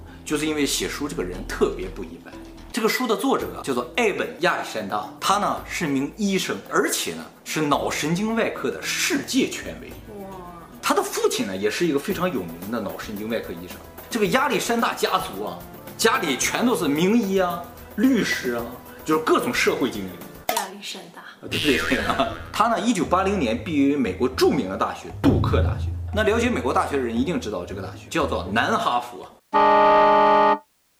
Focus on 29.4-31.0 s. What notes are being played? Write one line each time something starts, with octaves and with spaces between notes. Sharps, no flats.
G#3 D4 D#5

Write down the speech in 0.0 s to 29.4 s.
就是因为写书这个人特别不一般。这个书的作者叫做艾本亚历山大，他呢是名医生，而且呢是脑神经外科的世界权威。哇，他的父亲呢也是一个非常有名的脑神经外科医生。这个亚历山大家族啊，家里全都是名医啊、律师啊，就是各种社会精英。亚历山大，对 对对，他呢一九八零年毕业于美国著名的大学杜克大学。那了解美国大学的人一定知道这个大学叫做南哈佛。